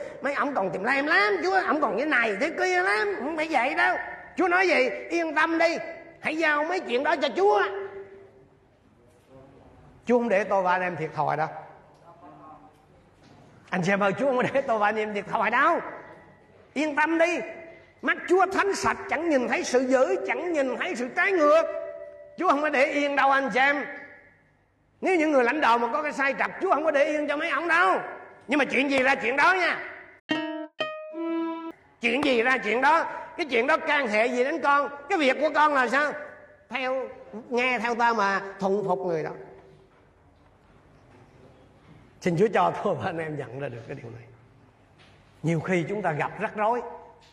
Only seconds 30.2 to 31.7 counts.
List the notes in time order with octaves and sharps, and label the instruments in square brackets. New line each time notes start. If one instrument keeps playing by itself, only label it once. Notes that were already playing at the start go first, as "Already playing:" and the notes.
[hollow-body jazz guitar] D#4 E4
D#5
[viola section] E4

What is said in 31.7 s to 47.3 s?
Chuyện gì ra chuyện đó. Cái chuyện đó can hệ gì đến con. Cái việc của con là sao? Theo, nghe theo ta mà thuận phục người đó. Xin chúa cho tôi và anh em nhận ra được cái điều này. Nhiều khi chúng ta gặp rắc rối.